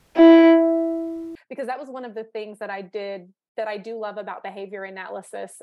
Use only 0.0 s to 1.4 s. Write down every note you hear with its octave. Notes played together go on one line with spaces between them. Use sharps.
E4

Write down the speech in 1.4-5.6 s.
Because that was one of the things that I did that I do love about behavior analysis.